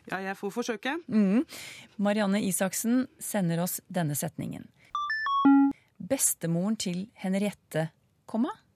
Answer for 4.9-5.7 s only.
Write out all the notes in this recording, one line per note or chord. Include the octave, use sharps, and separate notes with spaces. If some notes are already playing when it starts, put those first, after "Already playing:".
D6
A6
C#6
C#4